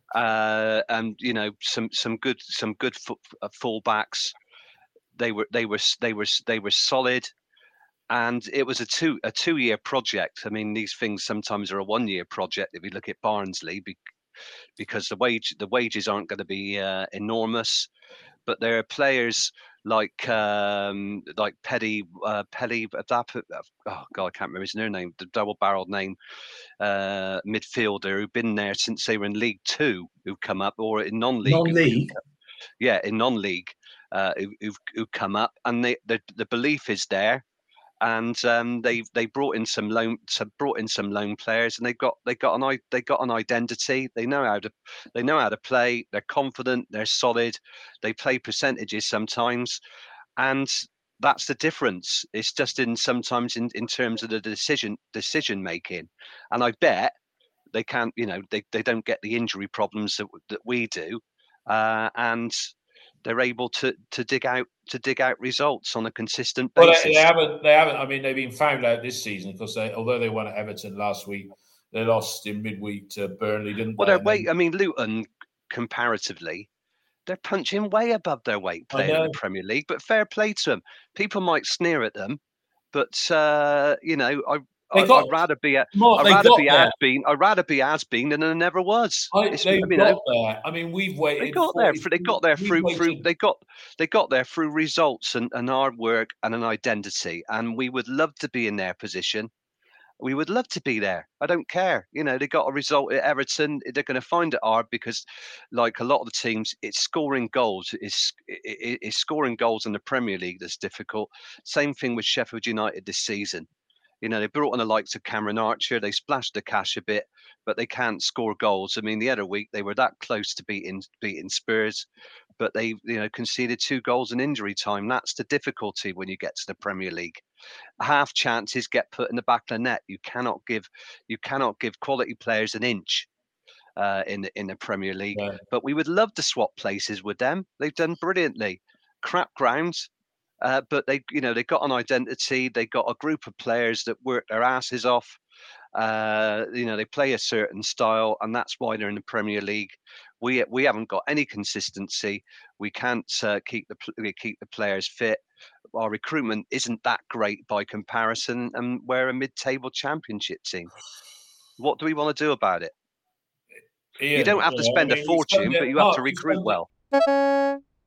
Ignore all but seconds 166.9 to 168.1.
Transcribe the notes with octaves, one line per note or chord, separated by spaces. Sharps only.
C#4
E5
C#4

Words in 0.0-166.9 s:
Uh, and you know some some good some good uh, fullbacks. They were they were they were they were solid, and it was a two a two year project. I mean, these things sometimes are a one year project. If you look at Barnsley, because the wage the wages aren't going to be uh, enormous, but there are players like um, like Petty uh, Petty oh god I can't remember his name the double barreled name uh, midfielder who've been there since they were in League Two who've come up or in non-league non-league. yeah in non-league uh, who, who've, who've come up and they, the the belief is there and um, they they brought in some loan brought in some loan players and they got they got an they got an identity. They know how to they know how to play. They're confident. They're solid. They play percentages sometimes and that's the difference. It's just in sometimes in, in terms of the decision decision making and i bet they can't you know they, they don't get the injury problems that, that we do uh, and they're able to to dig out to dig out results on a consistent basis. Well, they, haven't. They haven't. I mean, they've been found out this season because they, although they won at Everton last week, they lost in midweek to Burnley, didn't well, they? Well, wait. I mean, Luton comparatively, they're punching way above their weight playing in the Premier League. But fair play to them. People might sneer at them, but uh, you know, I I, got, I'd rather be a, Mark, I'd rather be there. has been. I'd rather be as been than there never was. I, they I mean, got there. I mean, we've waited. They got there. They got there through through. They got they got there through results and, and hard work and an identity. And we would love to be in their position. We would love to be there. I don't care. You know, they got a result at Everton. They're going to find it hard because, like a lot of the teams, it's scoring goals. It's, it's scoring goals in the Premier League that's difficult. Same thing with Sheffield United this season you know, they brought on the likes of Cameron Archer. They splashed the cash a bit, but they can't score goals. I mean, the other week they were that close to beating beating Spurs, but they you know conceded two goals in injury time. That's the difficulty when you get to the Premier League. Half chances get put in the back of the net. You cannot give you cannot give quality players an inch uh, in the in the Premier League. Yeah. But we would love to swap places with them. They've done brilliantly. Crap grounds, uh, but they you know they got an identity. They got a group of players that work their asses off. Uh, you know they play a certain style, and that's why they're in the Premier League. We we haven't got any consistency. We can't uh, keep the keep the players fit. Our recruitment isn't that great by comparison, and we're a mid-table championship team. What do we want to do about it? Ian, you don't have to spend a fortune, but you have to recruit well.